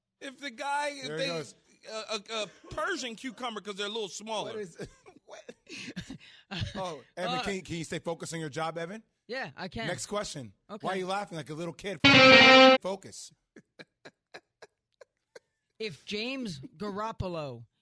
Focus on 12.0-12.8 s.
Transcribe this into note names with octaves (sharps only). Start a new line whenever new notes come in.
C#4
C4
A#3
C4